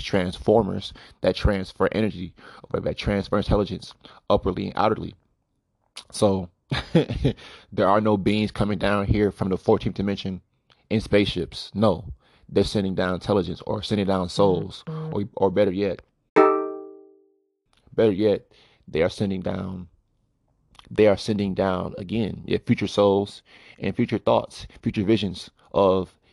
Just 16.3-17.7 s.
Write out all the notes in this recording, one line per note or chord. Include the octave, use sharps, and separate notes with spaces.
D#4 G4 A4